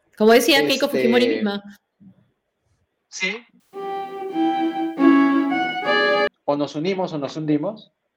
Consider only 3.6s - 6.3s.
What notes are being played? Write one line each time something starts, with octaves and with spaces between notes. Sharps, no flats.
G4
E4 G5
C#4 E4
F#5
G#4 D5